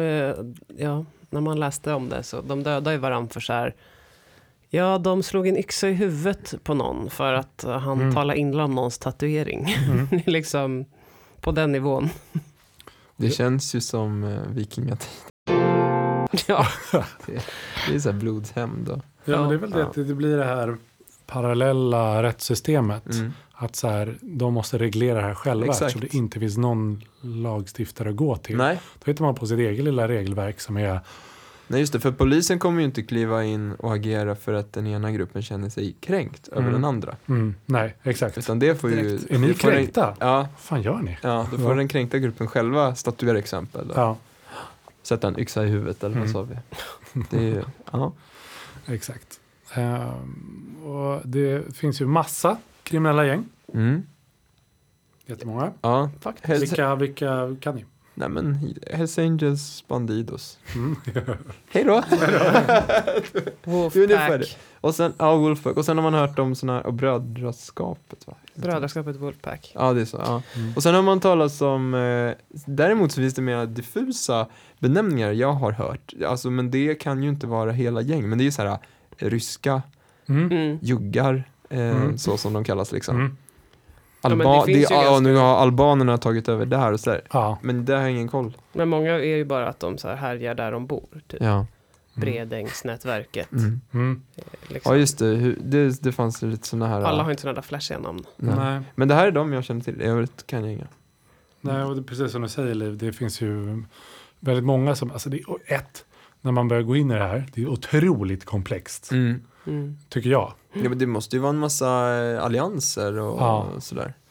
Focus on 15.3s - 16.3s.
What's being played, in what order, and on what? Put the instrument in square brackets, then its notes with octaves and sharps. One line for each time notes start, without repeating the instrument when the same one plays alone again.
[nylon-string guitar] C3 F3 A#3 F4 A4